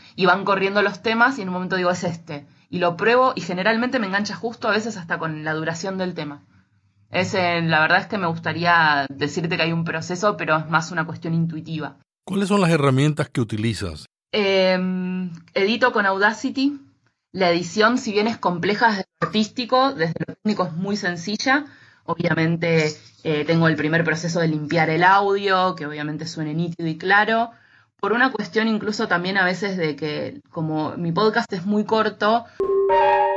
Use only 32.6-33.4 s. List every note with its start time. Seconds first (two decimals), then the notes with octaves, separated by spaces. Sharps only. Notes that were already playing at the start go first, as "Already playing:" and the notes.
Already playing: G4
32.89 D5 A#5
33.01 G#5
33.13 A#5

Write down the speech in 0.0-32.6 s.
y van corriendo los temas y en un momento digo, es este. Y lo pruebo y generalmente me engancha justo a veces hasta con la duración del tema. Es, la verdad es que me gustaría decirte que hay un proceso, pero es más una cuestión intuitiva. ¿Cuáles son las herramientas que utilizas? Em, edito con Audacity. La edición, si bien es compleja desde lo artístico, desde lo técnico es muy sencilla. Obviamente eh, tengo el primer proceso de limpiar el audio, que obviamente suene nítido y claro. Por una cuestión incluso también a veces de que como mi podcast es muy corto,